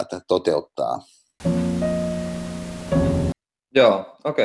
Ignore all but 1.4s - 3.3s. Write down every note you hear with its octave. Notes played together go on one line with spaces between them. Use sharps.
F2 F3 A#3 C#5
D#5
F1 D#2 C#3 F3 C#5